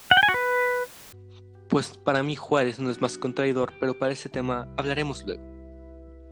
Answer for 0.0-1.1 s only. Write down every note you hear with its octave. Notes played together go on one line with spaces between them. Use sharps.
F#5
G5
G#5
F#4
B4